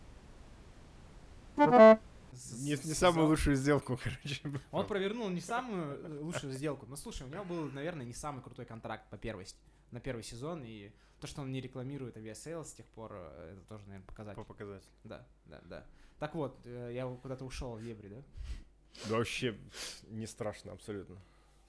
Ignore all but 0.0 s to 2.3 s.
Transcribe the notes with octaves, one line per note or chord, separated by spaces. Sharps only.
D4
D#3
B3
A3